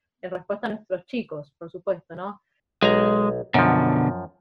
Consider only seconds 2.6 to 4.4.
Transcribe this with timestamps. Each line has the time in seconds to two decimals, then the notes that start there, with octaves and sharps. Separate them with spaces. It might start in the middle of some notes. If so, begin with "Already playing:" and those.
2.83 B1 G#3 A#5
3.54 F#2 B2 D3 F3